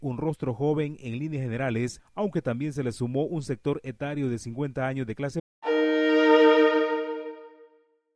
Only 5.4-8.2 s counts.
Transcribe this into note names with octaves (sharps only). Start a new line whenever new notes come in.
D#4 A#4